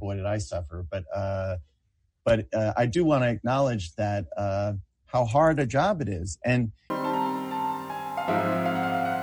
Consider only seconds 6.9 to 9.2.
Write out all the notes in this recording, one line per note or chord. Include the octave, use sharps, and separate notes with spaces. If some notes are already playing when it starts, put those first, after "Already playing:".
Already playing: D#3 G3 C4 D#4 C6
A5
A#5
A5
G#5
F5
G#2 F3 G#3 C4 D#4 E5
F5
F#5
F5
F#5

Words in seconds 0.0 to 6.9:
Boy, did I suffer. But, uh, but uh, I do want to acknowledge that uh, how hard a job it is. And